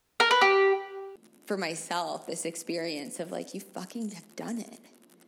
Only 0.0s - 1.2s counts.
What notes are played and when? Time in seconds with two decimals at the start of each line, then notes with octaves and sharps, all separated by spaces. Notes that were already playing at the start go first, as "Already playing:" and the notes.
0.20 A#4
0.31 B4
0.41 G4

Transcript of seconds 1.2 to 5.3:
for myself, this experience of like, you fucking have done it.